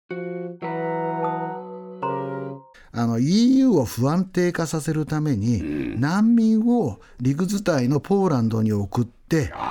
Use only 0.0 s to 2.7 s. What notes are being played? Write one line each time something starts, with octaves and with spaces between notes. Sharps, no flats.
F3 F#4
E3 F#3 B4 F#5 A#5
A5 D#6
C#3 G4 A#4 C5 A#5 C6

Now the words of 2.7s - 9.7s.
あの EU を不安定化させるために、難民を陸伝いのポーランドに送って、